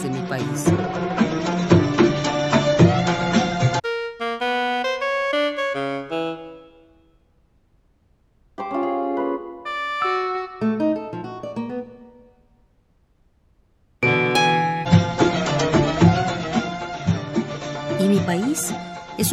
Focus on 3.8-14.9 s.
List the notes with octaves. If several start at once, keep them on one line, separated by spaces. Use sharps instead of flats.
A#4
A#3
B3
C5
C#5
D4
C#5
C#3
E3
G4 C5 D6
C#4 F4
G#4
A#3 B4
D5
F#4 E6
A3
D#4
A4
F3
F#4
D5
A#3
B3
B2 D3 E3 D7
E3 G#5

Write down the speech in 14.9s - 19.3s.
Y mi país es